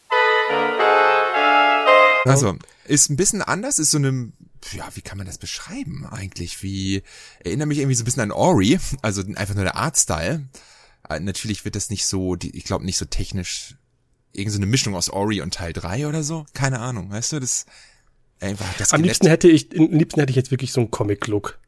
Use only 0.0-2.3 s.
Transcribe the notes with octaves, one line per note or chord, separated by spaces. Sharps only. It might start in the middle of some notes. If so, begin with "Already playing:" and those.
A4 B4 D#5 A5 B5
D3 A#3 A#4
F#4 G#4 A4 C5 D#5
D4 A4 E5 F5 G#5
C5 D#5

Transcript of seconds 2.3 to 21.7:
Also ist ein bisschen anders, ist so eine, ja, wie kann man das beschreiben eigentlich? Wie erinnere mich irgendwie so ein bisschen an Ori, also einfach nur der Artstyle. Äh, natürlich wird das nicht so, ich glaube nicht so technisch, irgend so eine Mischung aus Ori und Teil 3 oder so. Keine Ahnung, weißt du, das einfach das Am liebsten hätte ich, am liebsten hätte ich jetzt wirklich so einen Comic-Look.